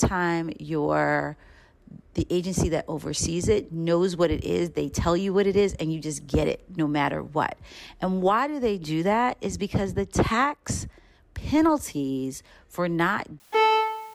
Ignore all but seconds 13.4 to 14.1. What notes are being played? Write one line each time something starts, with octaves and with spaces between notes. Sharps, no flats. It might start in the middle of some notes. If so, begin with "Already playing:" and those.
A4